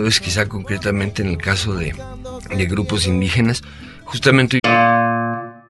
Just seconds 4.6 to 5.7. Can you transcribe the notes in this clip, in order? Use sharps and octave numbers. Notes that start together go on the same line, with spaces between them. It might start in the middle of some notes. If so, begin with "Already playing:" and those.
A#2